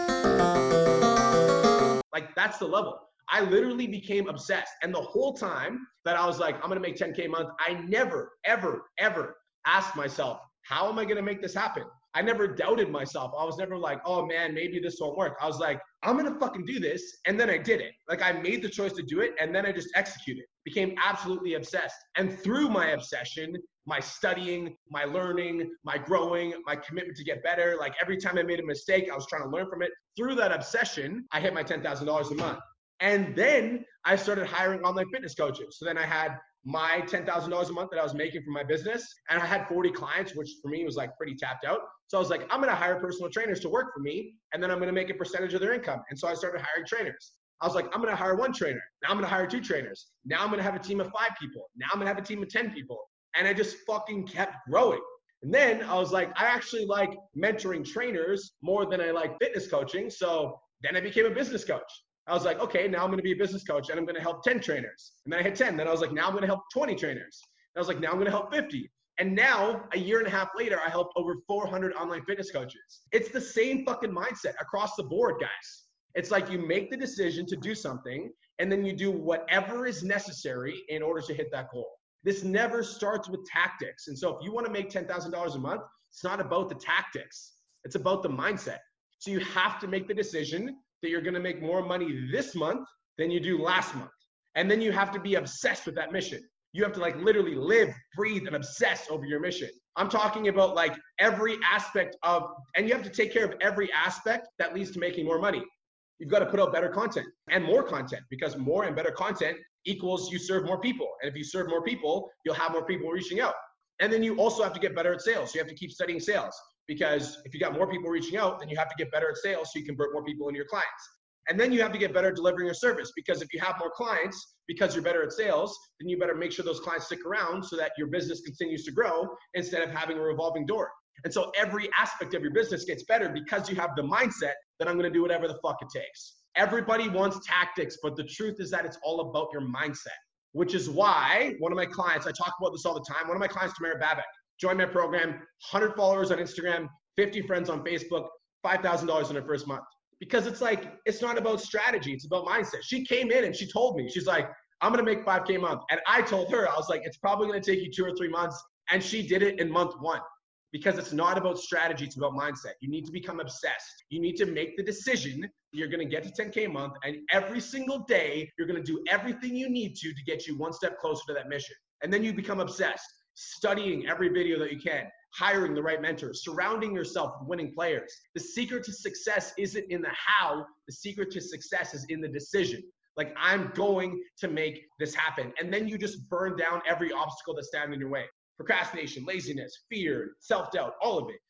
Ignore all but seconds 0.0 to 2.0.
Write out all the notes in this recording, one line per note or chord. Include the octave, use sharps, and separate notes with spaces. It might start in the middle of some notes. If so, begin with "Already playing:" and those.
Already playing: F4
C4
C2
F3
C3
E3
C3
A#3
C3 G4
E3
C#4
A#3 G#4
C3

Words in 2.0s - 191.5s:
Like, that's the level. I literally became obsessed. And the whole time that I was like, I'm gonna make 10K a month, I never, ever, ever asked myself, how am I gonna make this happen? I never doubted myself. I was never like, oh man, maybe this won't work. I was like, I'm gonna fucking do this. And then I did it. Like I made the choice to do it and then I just executed. Became absolutely obsessed. And through my obsession, my studying, my learning, my growing, my commitment to get better, like every time I made a mistake, I was trying to learn from it. Through that obsession, I hit my $10,000 a month. And then I started hiring online fitness coaches. So then I had my $10,000 a month that I was making from my business. And I had 40 clients, which for me was like pretty tapped out. So I was like, I'm going to hire personal trainers to work for me. And then I'm going to make a percentage of their income. And so I started hiring trainers. I was like, I'm going to hire one trainer. Now I'm going to hire two trainers. Now I'm going to have a team of five people. Now I'm going to have a team of 10 people. And I just fucking kept growing. And then I was like, I actually like mentoring trainers more than I like fitness coaching. So then I became a business coach. I was like, okay, now I'm going to be a business coach and I'm going to help 10 trainers. And then I hit 10. Then I was like, now I'm going to help 20 trainers. And I was like, now I'm going to help 50. And now, a year and a half later, I helped over 400 online fitness coaches. It's the same fucking mindset across the board, guys. It's like you make the decision to do something and then you do whatever is necessary in order to hit that goal. This never starts with tactics. And so if you want to make $10,000 a month, it's not about the tactics, it's about the mindset. So you have to make the decision that you're going to make more money this month than you do last month. And then you have to be obsessed with that mission. You have to like literally live, breathe, and obsess over your mission. I'm talking about like every aspect of, and you have to take care of every aspect that leads to making more money. You've got to put out better content and more content because more and better content equals you serve more people. And if you serve more people, you'll have more people reaching out. And then you also have to get better at sales. You have to keep studying sales because if you got more people reaching out, then you have to get better at sales so you convert more people into your clients. And then you have to get better at delivering your service because if you have more clients because you're better at sales, then you better make sure those clients stick around so that your business continues to grow instead of having a revolving door. And so every aspect of your business gets better because you have the mindset that I'm going to do whatever the fuck it takes. Everybody wants tactics, but the truth is that it's all about your mindset, which is why one of my clients, I talk about this all the time. One of my clients, Tamara Babak, join my program, 100 followers on Instagram, 50 friends on Facebook, $5,000 in her first month. Because it's like, it's not about strategy, it's about mindset. She came in and she told me, she's like, I'm gonna make 5K a month. And I told her, I was like, it's probably gonna take you two or three months. And she did it in month one because it's not about strategy, it's about mindset. You need to become obsessed. You need to make the decision you're gonna get to 10K a month, and every single day, you're gonna do everything you need to to get you one step closer to that mission. And then you become obsessed studying every video that you can, hiring the right mentors, surrounding yourself with winning players. The secret to success isn't in the how, the secret to success is in the decision. Like, I'm going to make this happen. And then you just burn down every obstacle that's standing in your way procrastination, laziness, fear, self doubt, all of it.